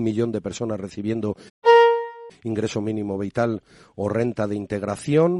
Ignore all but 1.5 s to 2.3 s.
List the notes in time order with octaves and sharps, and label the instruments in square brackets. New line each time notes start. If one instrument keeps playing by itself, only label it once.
[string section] A#4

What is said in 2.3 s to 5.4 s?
ingreso mínimo vital o renta de integración,